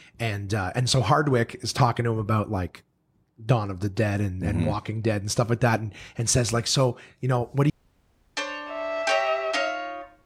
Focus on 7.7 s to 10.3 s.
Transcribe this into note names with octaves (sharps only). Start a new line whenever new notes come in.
D4 C5 C#5
E5
G4 C#5 A#5
D#4 F4 C#5